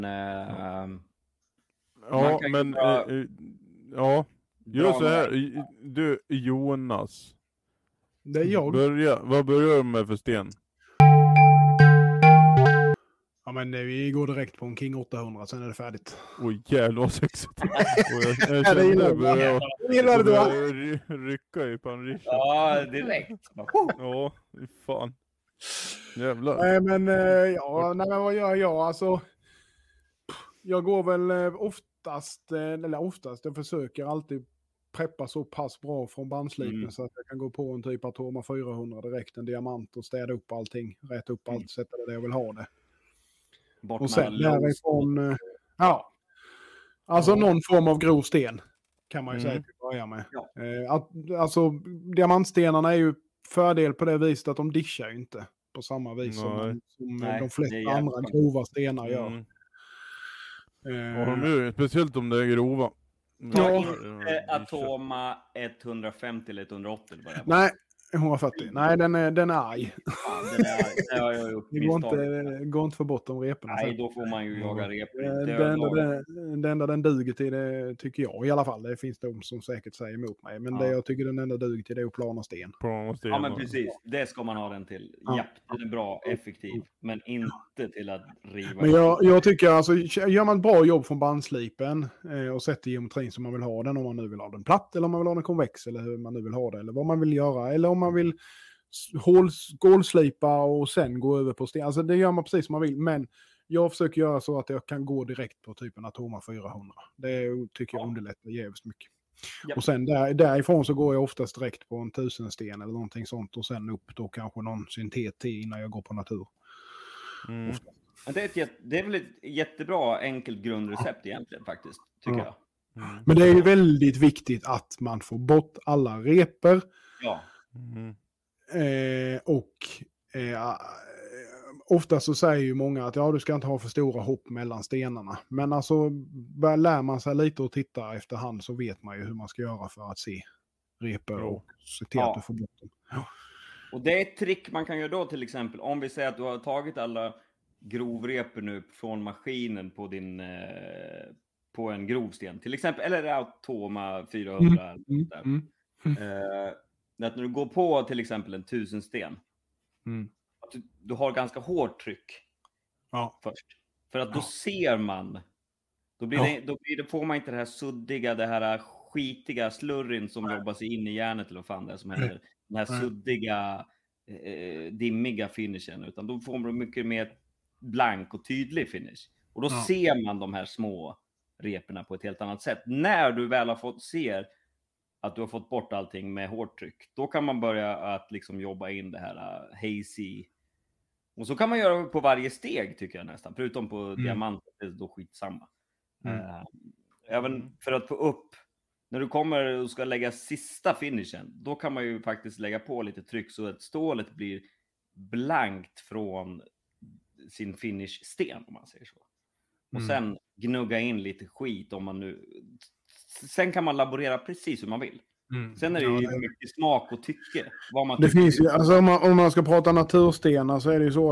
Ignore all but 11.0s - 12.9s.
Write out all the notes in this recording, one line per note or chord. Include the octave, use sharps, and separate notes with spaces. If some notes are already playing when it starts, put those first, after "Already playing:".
Already playing: D3 G5
G5
D3 G6
D#3 G5
C3
D3 G6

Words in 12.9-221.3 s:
Ja, men det, vi går direkt på en King 800, sen är det färdigt. Oj jävlar vad sexigt. Och jag, jag kände gillar det började Det gillade du va? rycka i panrischen. Ja, direkt. Ja, fan. Jävlar. Nej, men eh, ja, nej, men vad gör jag? Alltså, jag går väl eh, oftast, eh, eller oftast, jag försöker alltid preppa så pass bra från bandslipen Mm. så att jag kan gå på en typ Atoma 400 direkt, en diamant och städa upp allting, rätta upp allt, sätta det där jag vill ha det. Bort Och sen därifrån, ja. Alltså någon form av grov sten kan man ju Mm. säga till att börja med. Ja. Att, alltså diamantstenarna är ju fördel på det viset att de dischar ju inte på samma vis som, Nej. man, som Nej, de flesta andra grova stenar gör. Mm. Eh, Ja, de är ju, speciellt om det är grova. Ta Ja. inte Atoma 150 eller 180. Eller vad det är. Nej, 140. Nej, den är, den är arg. Fan, den är, det jag gjort Det går inte, går inte för bort de reporna. Nej, då får man ju jaga repor. Det Det enda, den, det enda den duger till, det tycker jag i alla fall. Det finns de som säkert säger emot mig. Men Ja. det jag tycker den enda duger till det är att plana sten. Plan och sten. Ja, men precis. Det ska man ha den till. Ja. Japp, den är bra, effektiv. Men inte till att riva. Men jag, jag tycker alltså, gör man ett bra jobb från bandslipen eh, och sätter geometrin som man vill ha den, om man nu vill ha den platt eller om man vill ha den konvex eller hur man nu vill ha det, eller vad man vill göra, eller om man vill s- hål, skålslipa och sen gå över på sten. Alltså det gör man precis som man vill, men jag försöker göra så att jag kan gå direkt på typ en Atoma 400. Det tycker jag Ja. underlättar jävligt mycket. Ja. Och sen där, därifrån så går jag oftast direkt på en tusensten eller någonting sånt och sen upp då kanske någon syntet till innan jag går på natur. Mm. Det, är ett, det är väl ett jättebra enkelt grundrecept egentligen faktiskt, tycker Ja. jag. Mm. Men det är ju väldigt viktigt att man får bort alla reper Ja, Mm. eh, och eh, ofta så säger ju många att ja, du ska inte ha för stora hopp mellan stenarna. Men alltså bör- lär man sig lite och titta efterhand så vet man ju hur man ska göra för att se repor och se till Ja. att du får bort dem. och det är ett trick man kan göra då till exempel. Om vi säger att du har tagit alla grovreper nu från maskinen på din eh, på en grovsten, till exempel, eller Automa 400. Mm, där. mm, Eh, att när du går på till exempel en tusensten, mm. att du, du har ganska hårt tryck Ja. först. För att då Ja. ser man. Då, blir Ja. det, då blir det, får man inte det här suddiga, det här skitiga slurrin som jobbar sig in i järnet eller vad fan det är som händer. Den här Nej. suddiga, eh, dimmiga finishen. Utan då får man mycket mer blank och tydlig finish. Och då Ja. ser man de här små reporna på ett helt annat sätt. När du väl har fått ser att du har fått bort allting med hårt tryck, då kan man börja att liksom jobba in det här uh, hazy. Och så kan man göra på varje steg tycker jag nästan, förutom på diamant, det är då skitsamma. Mm. Eh, även för att få upp, när du kommer och ska lägga sista finishen, då kan man ju faktiskt lägga på lite tryck så att stålet blir blankt från sin finish-sten om man säger så. Och Mm. sen gnugga in lite skit om man nu... Sen kan man laborera precis hur man vill. Sen är det Ja, ju det- mycket smak och tycke. Vad man Det tycker. finns ju, alltså om man, om man ska prata naturstenar så är det ju så